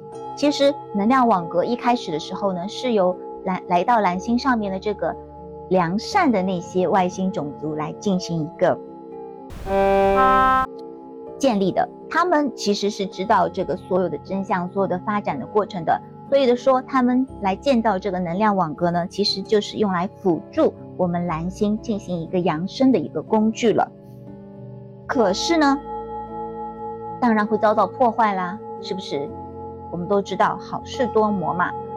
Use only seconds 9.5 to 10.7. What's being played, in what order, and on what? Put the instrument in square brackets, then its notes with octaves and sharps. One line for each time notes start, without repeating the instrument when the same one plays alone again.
[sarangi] G3
[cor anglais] C4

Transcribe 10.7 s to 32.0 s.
建立的，他们其实是知道这个所有的真相、所有的发展的过程的，所以的说，他们来建造这个能量网格呢，其实就是用来辅助我们蓝星进行一个扬升的一个工具了。可是呢，当然会遭到破坏啦，是不是？我们都知道好事多磨嘛，